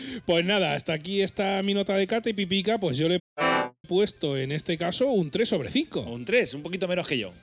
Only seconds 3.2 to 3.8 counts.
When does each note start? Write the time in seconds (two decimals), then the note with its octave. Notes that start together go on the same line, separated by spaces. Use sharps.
3.34 D3
3.38 E3
3.42 C4
3.46 G3
3.49 B2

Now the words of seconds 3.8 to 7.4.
puesto en este caso un 3 sobre 5. Un 3, un poquito menos que yo.